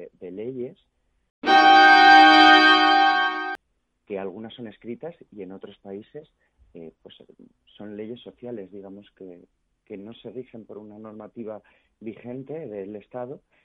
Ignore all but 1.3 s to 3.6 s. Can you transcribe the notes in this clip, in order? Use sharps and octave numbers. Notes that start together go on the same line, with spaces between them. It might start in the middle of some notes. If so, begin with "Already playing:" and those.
D#4 F#4 G5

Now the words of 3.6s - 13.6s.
que algunas son escritas y en otros países eh, pues son leyes sociales, digamos, que, que no se rigen por una normativa vigente del Estado,